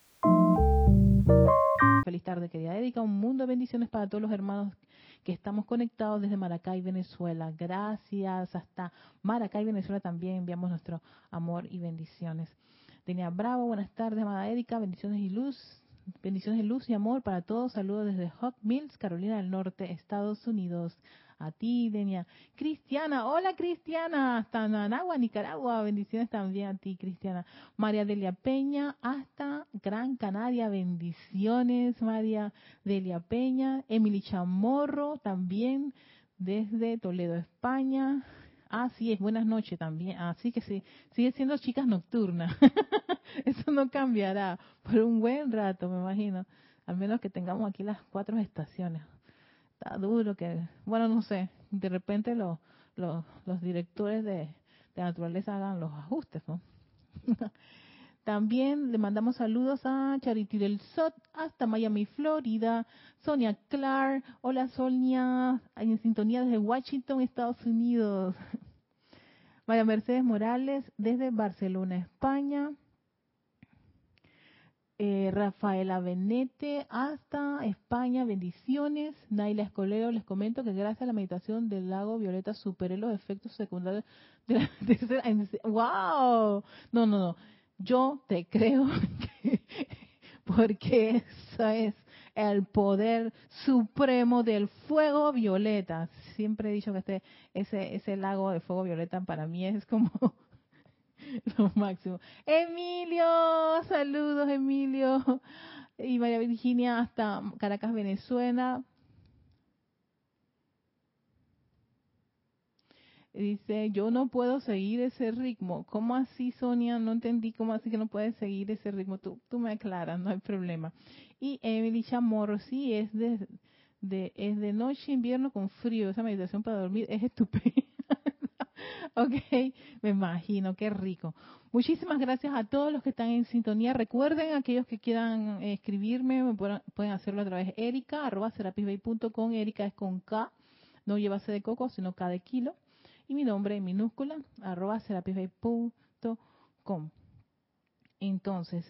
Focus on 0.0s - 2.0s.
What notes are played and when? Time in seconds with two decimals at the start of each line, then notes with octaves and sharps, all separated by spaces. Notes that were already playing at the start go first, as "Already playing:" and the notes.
0.23 F3 F#3 A3 D#4 E5 C6
0.56 C#2 A4 G5
0.87 C2 A#2 C#3 G3
1.26 D#2 C3 F#3 E4 A#4 D5
1.46 C#5 D#5 C6 C#6
1.79 A2 C#4 C6 D6 G6 A#6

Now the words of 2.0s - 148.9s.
feliz tarde, querida Erika. Un mundo de bendiciones para todos los hermanos que estamos conectados desde Maracay, Venezuela. Gracias. Hasta Maracay, Venezuela también enviamos nuestro amor y bendiciones. Denia Bravo, buenas tardes, amada Erika. Bendiciones y luz. Bendiciones de luz y amor para todos. Saludos desde Hot Mills, Carolina del Norte, Estados Unidos. A ti, Denia. Cristiana, hola Cristiana, hasta Nanagua, Nicaragua. Bendiciones también a ti, Cristiana. María Delia Peña, hasta Gran Canaria. Bendiciones, María Delia Peña. Emily Chamorro, también desde Toledo, España. Ah, sí, es buenas noches también. Así que sí, sigue siendo chicas nocturnas. Eso no cambiará por un buen rato, me imagino. Al menos que tengamos aquí las cuatro estaciones está duro que, bueno, no sé, de repente los, los, directores de, naturaleza hagan los ajustes, ¿no? También le mandamos saludos a Charity del Sot hasta Miami, Florida. Sonia Clark. Hola Sonia, en sintonía desde Washington, Estados Unidos. María Mercedes Morales desde Barcelona, España eh, Rafaela Benete hasta España, bendiciones. Naila Escolero, les comento que gracias a la meditación del lago Violeta superé los efectos secundarios de la tercera. ¡Wow! No, no, no. Yo te creo porque eso es el poder supremo del fuego violeta. Siempre he dicho que este, ese, ese lago de fuego violeta para mí es como Lo máximo. Emilio, saludos Emilio. Y María Virginia hasta Caracas, Venezuela. Dice, yo no puedo seguir ese ritmo. ¿Cómo así, Sonia? No entendí cómo así que no puedes seguir ese ritmo. Tú, tú me aclaras, no hay problema. Y Emily Chamorro, sí, es de, de, es de noche, invierno con frío. Esa meditación para dormir es estupenda. ok, me imagino, qué rico. Muchísimas gracias a todos los que están en sintonía. Recuerden, aquellos que quieran escribirme, pueden hacerlo a través de erica, arroba Erika es con K, no lleva de coco, sino K de kilo. Y mi nombre en minúscula, arroba com. Entonces,